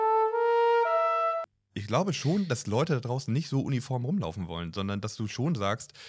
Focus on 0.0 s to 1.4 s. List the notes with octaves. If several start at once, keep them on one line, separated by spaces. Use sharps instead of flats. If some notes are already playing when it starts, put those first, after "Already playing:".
Already playing: A4
A#4
E5